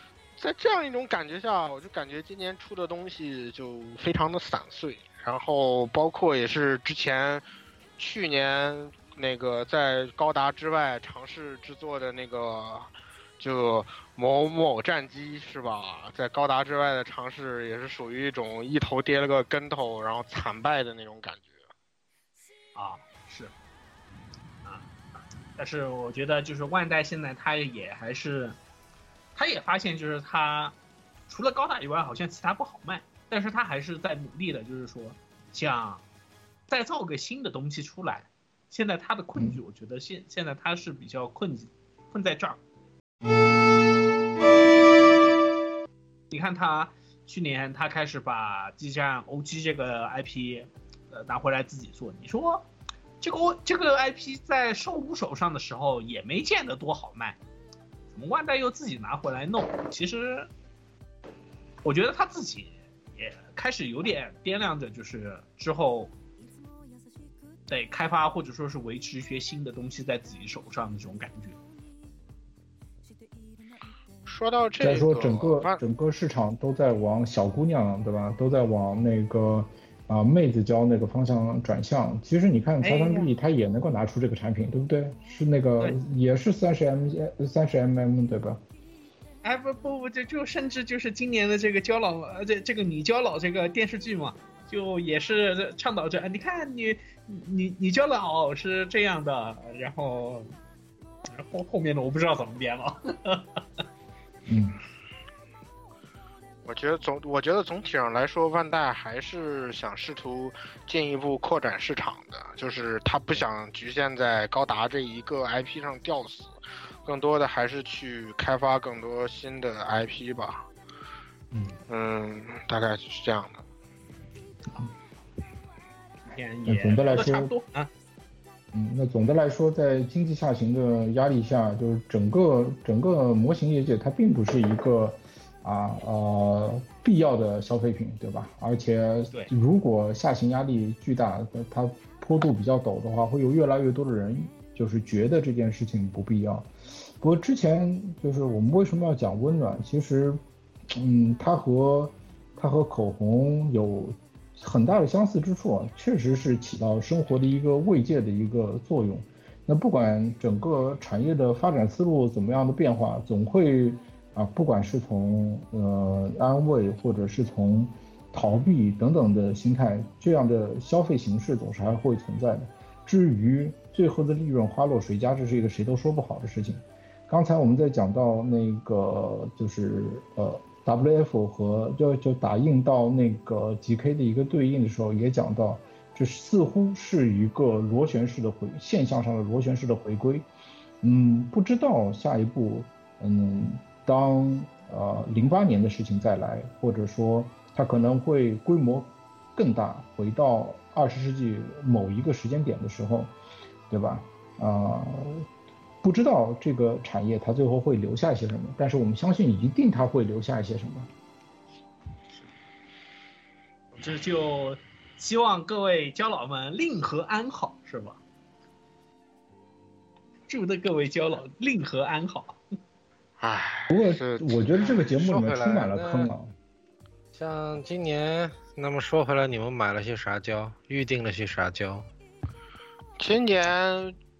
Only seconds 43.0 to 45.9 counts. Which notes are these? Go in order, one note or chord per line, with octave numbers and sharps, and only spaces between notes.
A#2 A4
E4 D5